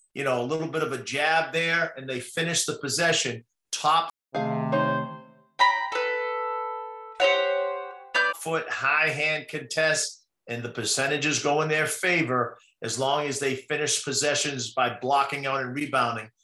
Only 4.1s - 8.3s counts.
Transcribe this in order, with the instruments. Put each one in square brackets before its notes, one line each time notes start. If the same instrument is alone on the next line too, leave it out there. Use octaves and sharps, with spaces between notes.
[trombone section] C3 [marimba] D#3 A3 [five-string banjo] G#4 F5
[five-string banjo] D#4 C#5 [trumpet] C5
[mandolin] G5 A#5 B5
A4 B4
G4 C5 C#5 F#5
B3 D5 D6 G6